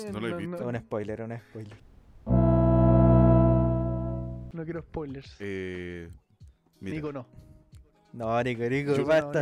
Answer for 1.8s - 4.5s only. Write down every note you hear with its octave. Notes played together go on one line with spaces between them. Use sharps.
B1 E4